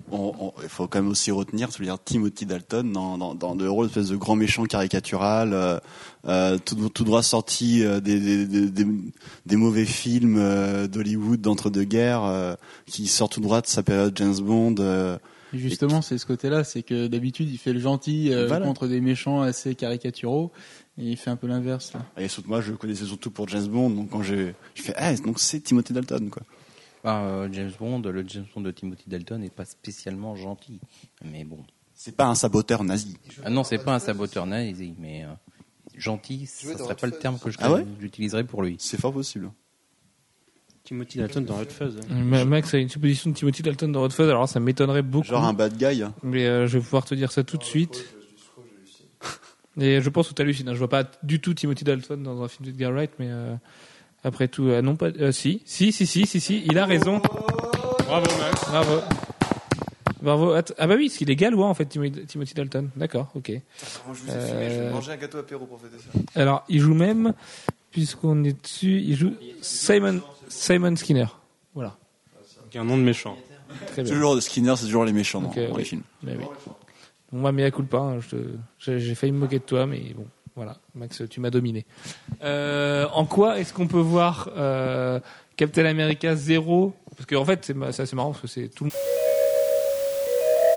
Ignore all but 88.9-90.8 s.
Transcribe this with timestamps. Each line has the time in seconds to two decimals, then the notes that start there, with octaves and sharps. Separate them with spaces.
88.94 C#5
89.06 B4
89.17 D#5
89.27 C#5
90.27 B4
90.41 D#5
90.56 E5